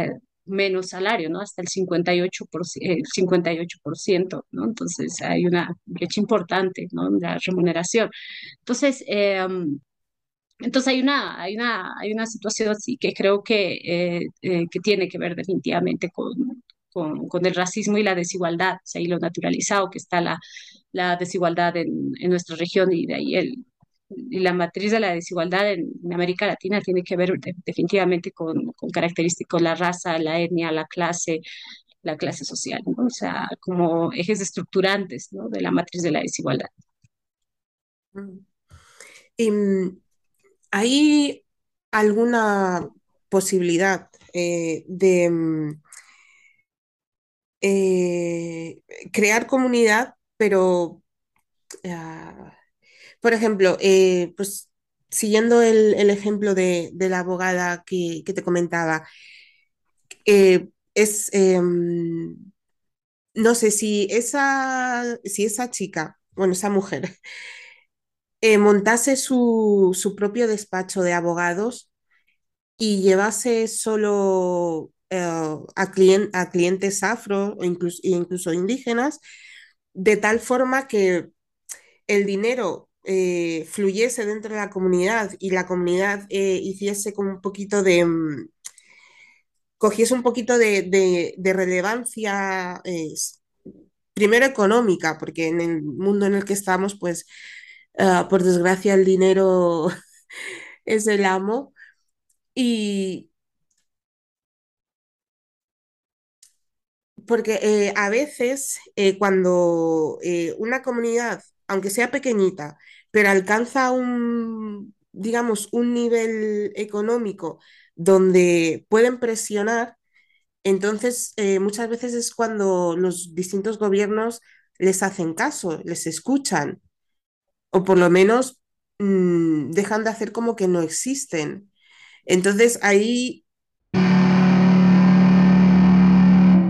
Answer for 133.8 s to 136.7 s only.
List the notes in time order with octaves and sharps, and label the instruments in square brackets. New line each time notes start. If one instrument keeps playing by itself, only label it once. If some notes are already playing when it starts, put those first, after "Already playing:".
[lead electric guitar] D3 F#3